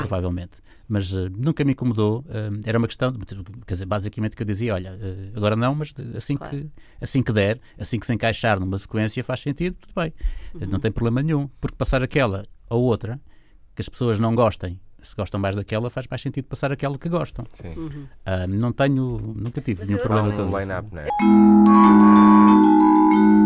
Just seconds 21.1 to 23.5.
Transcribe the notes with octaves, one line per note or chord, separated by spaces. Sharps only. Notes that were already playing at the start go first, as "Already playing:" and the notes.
Already playing: G#5
G#3 B3 E4
C#6
B5
G#3 D#4 F#4 A5
C#6
B5
A5
B5
B3 D#4 F#4 A5
G#5
B5
A5
G#3 D#4 F#4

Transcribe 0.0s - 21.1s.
provavelmente. Mas uh, nunca me incomodou. Uh, era uma questão, de, quer dizer, basicamente que eu dizia: olha, uh, agora não, mas assim, claro. que, assim que der, assim que se encaixar numa sequência faz sentido, tudo bem. Uhum. Não tem problema nenhum. Porque passar aquela ou outra que as pessoas não gostem se gostam mais daquela, faz mais sentido passar aquela que gostam. Sim. Uhum. Uh, não tenho, nunca tive Mas nenhum problema com um line-up, né?